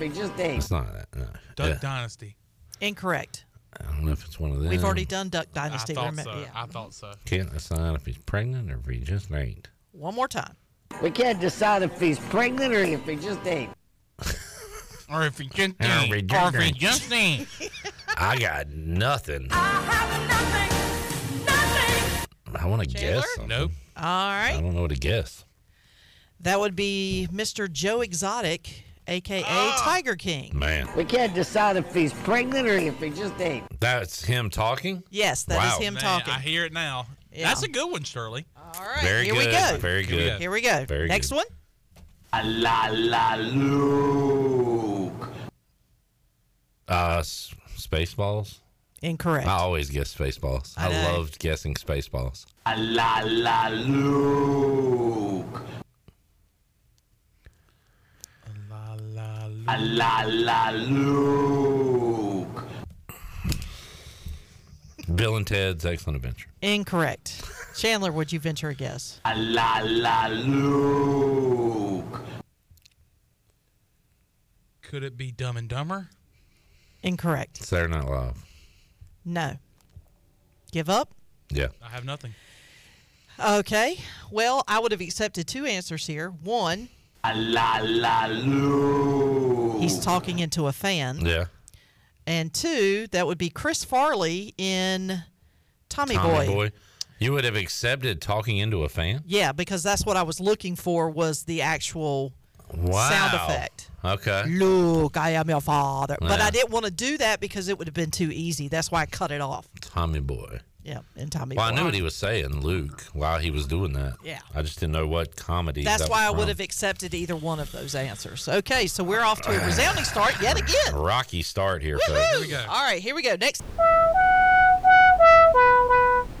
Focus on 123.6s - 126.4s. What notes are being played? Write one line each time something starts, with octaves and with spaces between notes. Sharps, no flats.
E5
F#5
F#5
E5
B4
B4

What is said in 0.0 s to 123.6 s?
he just ate. It's not that. Uh, Duck yeah. Dynasty. Incorrect. I don't know if it's one of them. We've already done Duck Dynasty. I thought so. yeah. I thought so. Can't decide if he's pregnant or if he just ate. One more time. We can't decide if he's pregnant or if he just ate. Or if he just Or if he ate. just Or if he just ate. I got nothing. I want to guess. something. Nope. All I don't know what to guess. That would be Mr. Joe Exotic, aka Tiger King. Man, We can't decide if he's pregnant or if he just ate. that's him talking. Yes, that is Wow. him Man, talking. I hear it now. Yeah. That's a good one, Shirley. All right, Very here we go. Very Here we good. go. Here we go. Very Next good. one. La la Luke. Uh, Spaceballs. Incorrect. I always guess Spaceballs. I I, loved guessing Spaceballs. La la Luke. La la La la Luke. Bill and Ted's Excellent Adventure. Incorrect. Chandler, would you venture a guess? La la Luke. Could it be Dumb and Dumber? Incorrect. Saturday Night Live. No. Give up? Yeah. I have nothing. Okay. Well, I would have accepted two answers here. One, La la Luke. he's talking into a fan. Yeah. And two, that would be Chris Farley in Tommy, Boy. Tommy Boy. Boy. You would have accepted talking into a fan? Yeah, because that's what I was looking for was the actual Wow. sound effect. Okay. Luke, I am your father. But I didn't want to do that because it would have been too easy. That's why I cut it off. Tommy Boy. Yeah, and Tommy Well, I Boy. knew what he was saying, Luke, while he was doing that. Yeah. I just didn't know what comedy. That's that why I was would from. have accepted either one of those answers. Okay, so we're off to a resounding start yet again. Rocky start here, Woohoo! folks. Here we go. All right, here we go. Next